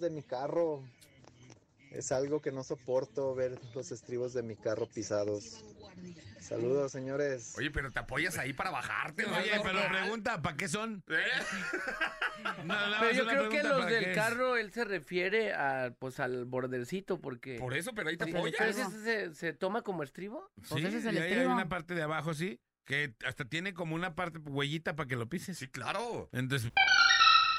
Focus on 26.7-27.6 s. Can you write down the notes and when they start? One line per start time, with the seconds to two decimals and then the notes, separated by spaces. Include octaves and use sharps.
26.77 G5
26.88 F#6
26.98 F6
27.09 A#6
27.20 E6